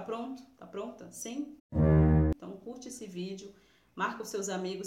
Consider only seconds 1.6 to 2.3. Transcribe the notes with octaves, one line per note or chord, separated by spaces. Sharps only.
D#2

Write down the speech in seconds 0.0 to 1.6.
pronto? Tá pronta? Sim?